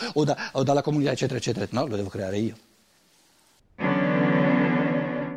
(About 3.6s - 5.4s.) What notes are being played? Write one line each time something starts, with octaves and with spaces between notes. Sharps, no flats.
D3 E3 F#3 B3 C#4 D4